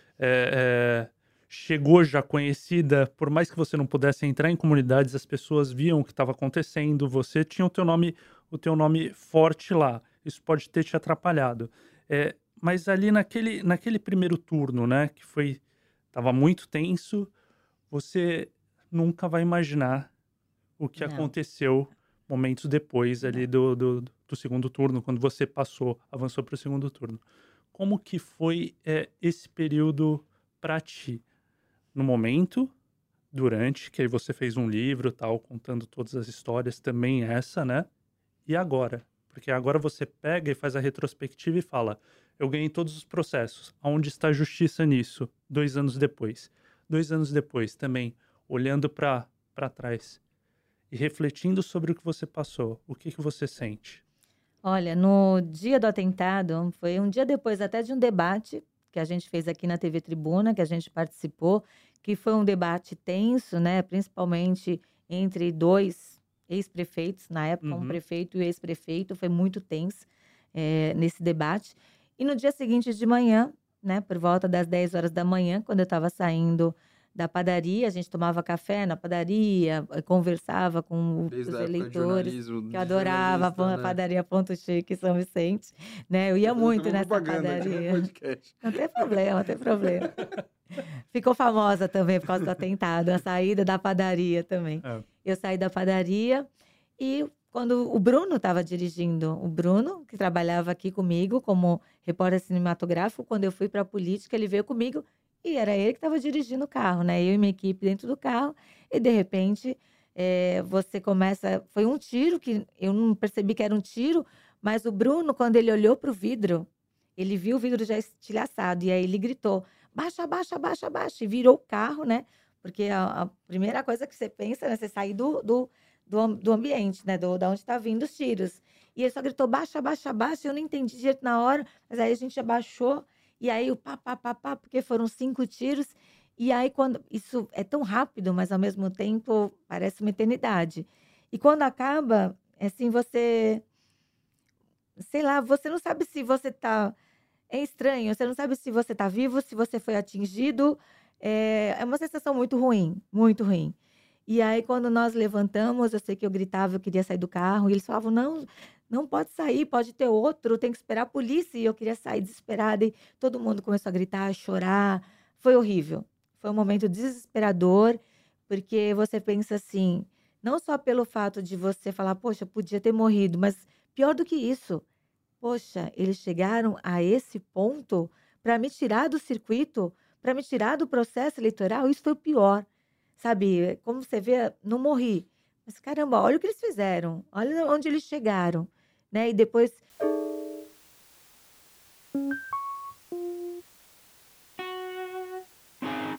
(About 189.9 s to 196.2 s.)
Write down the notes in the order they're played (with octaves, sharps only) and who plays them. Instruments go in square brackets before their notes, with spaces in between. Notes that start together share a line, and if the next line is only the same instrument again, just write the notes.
[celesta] D#4 G#4 A4 D5 E5
[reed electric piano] C#4
G6
C#6
F4
[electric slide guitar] F#4
C4 C#4 D#4 G#4 G#5